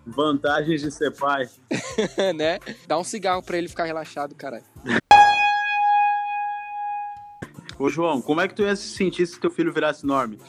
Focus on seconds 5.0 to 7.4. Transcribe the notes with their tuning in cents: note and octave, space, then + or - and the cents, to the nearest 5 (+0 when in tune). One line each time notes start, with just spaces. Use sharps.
G#5 -15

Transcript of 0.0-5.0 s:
Vantagens de ser pai. né? Dá um cigarro pra ele ficar relaxado, caralho.